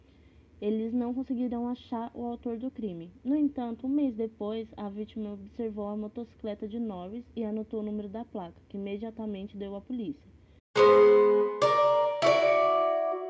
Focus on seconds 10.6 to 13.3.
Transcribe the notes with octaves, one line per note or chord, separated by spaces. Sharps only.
G#3 B3 C5
A#4 D5
E4 F#4 D5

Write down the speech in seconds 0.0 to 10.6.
eles não conseguiram achar o autor do crime. No entanto, um mês depois, a vítima observou a motocicleta de Norris e anotou o número da placa, que imediatamente deu à polícia.